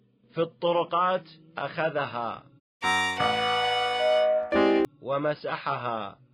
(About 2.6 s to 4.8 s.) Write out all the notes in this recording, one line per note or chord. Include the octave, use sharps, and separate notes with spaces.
F#2 A#5 D6
A1 B4 F#5
D#5
G#3 C4 E4 G4 D5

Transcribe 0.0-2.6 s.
في الطرقات أخذها